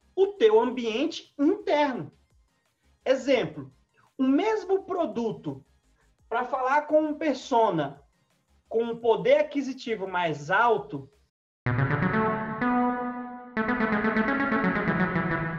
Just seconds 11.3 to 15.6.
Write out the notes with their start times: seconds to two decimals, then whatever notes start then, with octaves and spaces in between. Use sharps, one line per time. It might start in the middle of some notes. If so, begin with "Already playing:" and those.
11.66 B2
11.78 C#3
11.90 D3
12.02 F#3
12.13 A3
12.61 B3
13.57 A3
13.68 B3
13.80 A3
13.92 G#3
14.04 A3
14.16 A3
14.28 C#4
14.40 C#4
14.52 A3
14.64 F#3
14.75 G#3
14.88 E3
15.00 F#3
15.15 E3
15.31 E3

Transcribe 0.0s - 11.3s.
o teu ambiente interno. Exemplo, o mesmo produto para falar com um persona com um poder aquisitivo mais alto,